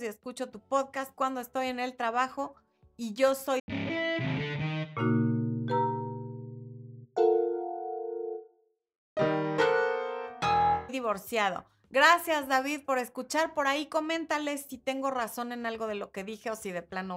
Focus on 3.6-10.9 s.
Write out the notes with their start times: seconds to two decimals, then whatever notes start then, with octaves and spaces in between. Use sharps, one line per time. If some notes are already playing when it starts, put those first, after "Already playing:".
3.69 G#2 C#4
3.90 E4
4.20 D#2 C3
4.38 D3
4.61 D#3
4.97 A#2 C#3 A#3 D#4 F#4
5.68 G4 B4 A#5 E6
7.16 F4 A4 A#4 F5 F#5
9.17 D#3 G3 D#5
9.58 A#3 B3 A4 A#4 C5 F#6
10.42 E1 G#5 D#6 E6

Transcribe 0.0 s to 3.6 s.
y escucho tu podcast cuando estoy en el trabajo y yo soy